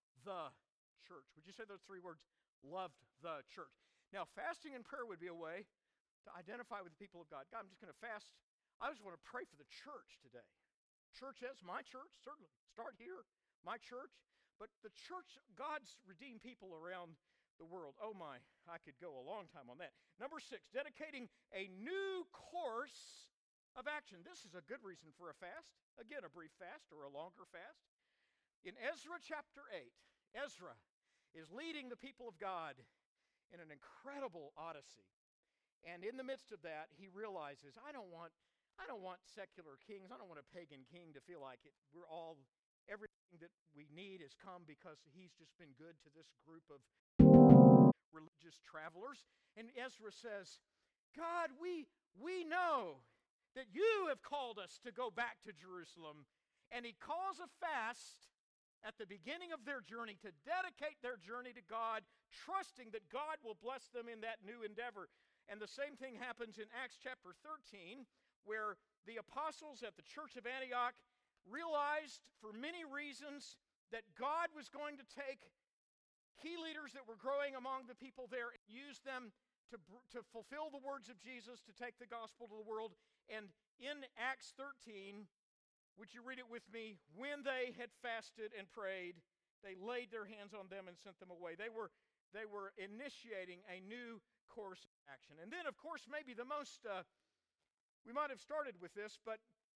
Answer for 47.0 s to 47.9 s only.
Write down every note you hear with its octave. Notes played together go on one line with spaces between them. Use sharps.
D#3 G3 A#3 C4
B3
C#3 F#3 A3 C4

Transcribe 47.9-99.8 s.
religious travelers. And Ezra says, God, we, we know that you have called us to go back to Jerusalem. And he calls a fast at the beginning of their journey to dedicate their journey to God, trusting that God will bless them in that new endeavor. And the same thing happens in Acts chapter 13, where the apostles at the church of Antioch realized for many reasons that God was going to take key leaders that were growing among the people there and use them to, to fulfill the words of Jesus, to take the gospel to the world. And in Acts 13, would you read it with me? When they had fasted and prayed, they laid their hands on them and sent them away. They were, they were initiating a new course of action. And then, of course, maybe the most, uh, we might have started with this, but